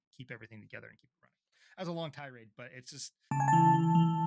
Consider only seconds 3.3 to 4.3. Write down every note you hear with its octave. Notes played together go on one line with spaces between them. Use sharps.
C#3 A5
G#5
E3 A5
E3
E3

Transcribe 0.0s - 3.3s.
keep everything together and keep it running. As a long tirade, but it's just